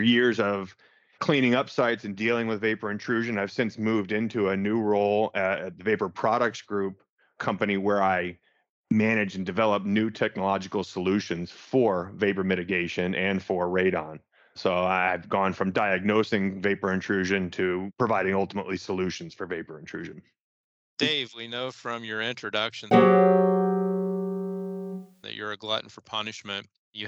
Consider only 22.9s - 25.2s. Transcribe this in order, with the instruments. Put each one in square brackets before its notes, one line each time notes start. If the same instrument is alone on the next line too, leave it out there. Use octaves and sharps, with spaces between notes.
[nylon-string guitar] F#3 G4 G#4 C5 C#5 F#5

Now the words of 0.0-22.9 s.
years of cleaning up sites and dealing with vapor intrusion. I've since moved into a new role at the Vapor Products Group company where I manage and develop new technological solutions for vapor mitigation and for radon. So I've gone from diagnosing vapor intrusion to providing ultimately solutions for vapor intrusion. Dave, we know from your introduction